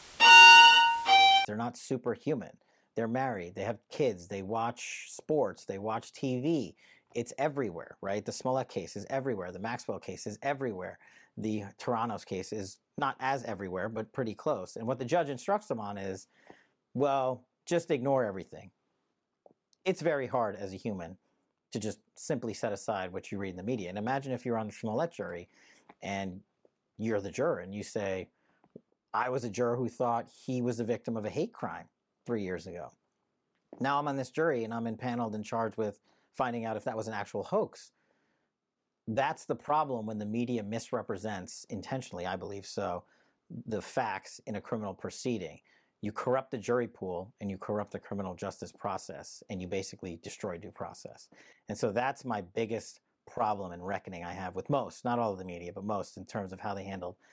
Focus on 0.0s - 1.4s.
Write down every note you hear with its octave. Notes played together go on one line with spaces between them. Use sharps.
A#5 F#6
G5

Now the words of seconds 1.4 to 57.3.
They're not superhuman. They're married. They have kids. They watch sports. They watch TV. It's everywhere, right? The Smollett case is everywhere. The Maxwell case is everywhere. The Theranos's case is not as everywhere, but pretty close. And what the judge instructs them on is, well, just ignore everything. It's very hard as a human to just simply set aside what you read in the media. And imagine if you're on the Smollett jury and you're the juror and you say, I was a juror who thought he was the victim of a hate crime three years ago. Now I'm on this jury and I'm impaneled and charged with finding out if that was an actual hoax. That's the problem when the media misrepresents intentionally, I believe so, the facts in a criminal proceeding you corrupt the jury pool and you corrupt the criminal justice process and you basically destroy due process. And so that's my biggest problem and reckoning I have with most, not all of the media, but most in terms of how they handled